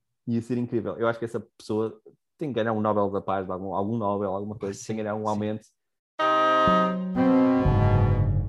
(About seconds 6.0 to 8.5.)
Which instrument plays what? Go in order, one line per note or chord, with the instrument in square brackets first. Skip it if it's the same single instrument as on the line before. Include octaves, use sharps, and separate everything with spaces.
[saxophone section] C3 C4 D#4
[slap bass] F#3
[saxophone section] B2 [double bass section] C4
[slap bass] F#1 D3 [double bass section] G#2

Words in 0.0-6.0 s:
ia ser incrível. Eu acho que essa pessoa tem que ganhar um Nobel da Paz, algum, algum Nobel, alguma coisa, sim, tem que ganhar um sim. aumento,